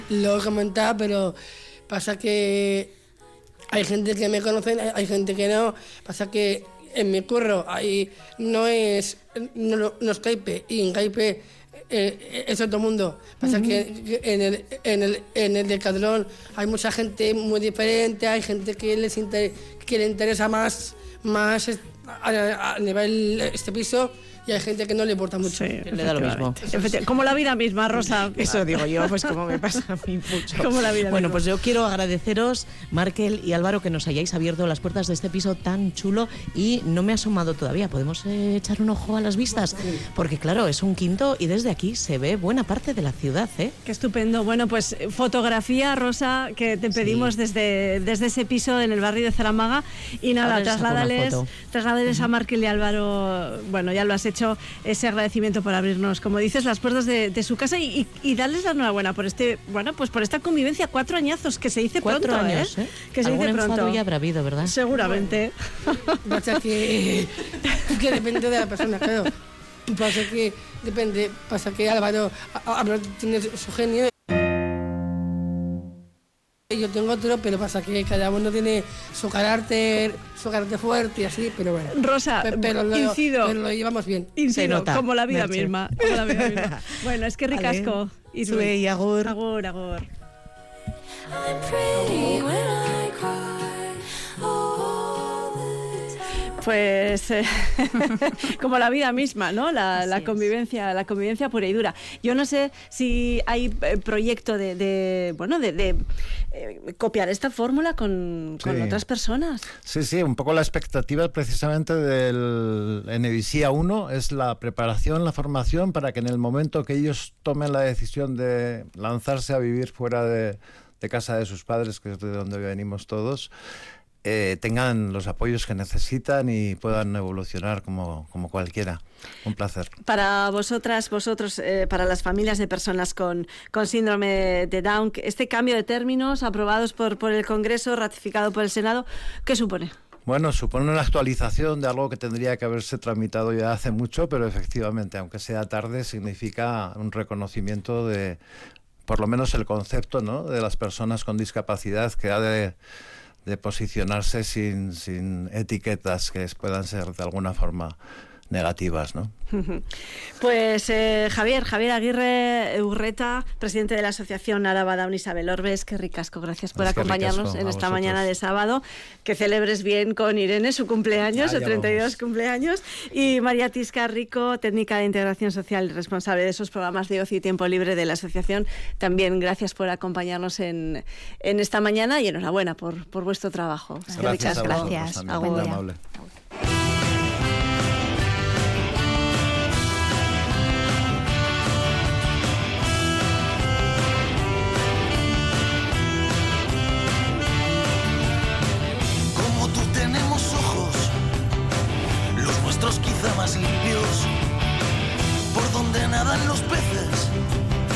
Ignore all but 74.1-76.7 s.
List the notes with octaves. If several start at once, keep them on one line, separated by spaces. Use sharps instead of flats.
F2 F3 D#5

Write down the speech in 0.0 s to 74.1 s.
lo he comentado, pero pasa que hay gente que me conoce, hay, hay gente que no. Pasa que en mi curro ahí no es, no, es Caipe, y en Caipe eh, es otro mundo. Pasa que que en el, en, el, en el Decathlon hay mucha gente muy diferente, hay gente que les inter- que le interesa más, más es- a, a nivel este piso y hay gente que no le importa mucho. Sí, Le da lo mismo. Como la vida misma, Rosa. Eso digo yo, pues como me pasa a mí mucho. Como la vida bueno, misma. pues yo quiero agradeceros, Markel y Álvaro, que nos hayáis abierto las puertas de este piso tan chulo y no me he asomado todavía. ¿Podemos eh, echar un ojo a las vistas? Porque claro, es un quinto y desde aquí se ve buena parte de la ciudad, ¿eh? Qué estupendo. Bueno, pues eh, fotografía, Rosa, que te pedimos desde, desde ese piso en el barrio de Zaramaga. Y nada, trasládales, trasládales a Markel y Álvaro, bueno, ya lo has hecho, ese agradecimiento por abrirnos, como dices, las puertas de, de su casa y, y- y darles la enhorabuena por este, bueno, pues por esta convivencia, cuatro añazos, que se dice Cuatro pronto, años, ¿eh? ¿eh? Que se Algún dice pronto. ya habrá habido, ¿verdad? Seguramente. Pasa que, que depende de la persona, claro. Pasa que depende, pasa que Álvaro, tiene su genio